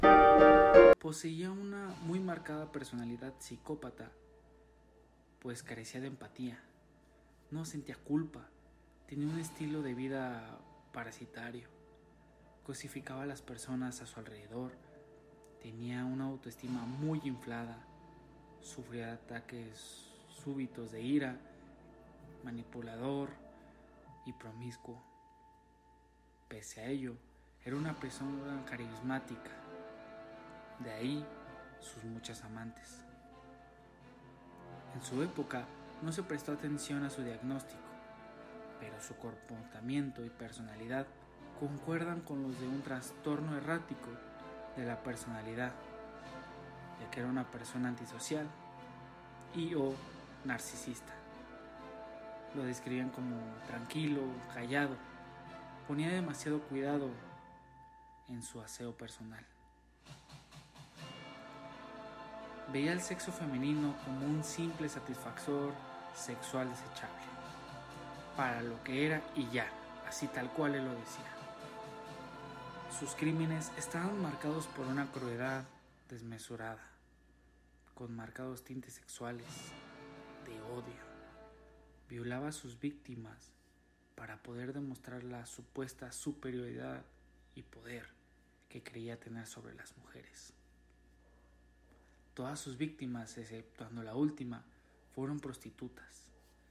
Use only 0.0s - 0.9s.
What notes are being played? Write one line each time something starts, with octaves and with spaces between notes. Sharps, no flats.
D#4 G4 A#4 D5
D#4 G4 A#4 D5
F4 A#4 C#5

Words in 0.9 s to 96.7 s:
poseía una muy marcada personalidad psicópata, pues carecía de empatía, no sentía culpa, tenía un estilo de vida parasitario, cosificaba a las personas a su alrededor, tenía una autoestima muy inflada, sufría ataques súbitos de ira, manipulador y promiscuo. Pese a ello, era una persona carismática, de ahí sus muchas amantes. En su época no se prestó atención a su diagnóstico, pero su comportamiento y personalidad concuerdan con los de un trastorno errático de la personalidad, ya que era una persona antisocial y o narcisista. Lo describían como tranquilo, callado, ponía demasiado cuidado en su aseo personal. Veía el sexo femenino como un simple satisfactor sexual desechable, para lo que era y ya, así tal cual él lo decía. Sus crímenes estaban marcados por una crueldad desmesurada, con marcados tintes sexuales, de odio. Violaba a sus víctimas, para poder demostrar la supuesta superioridad y poder que creía tener sobre las mujeres. Todas sus víctimas, exceptuando la última, fueron prostitutas,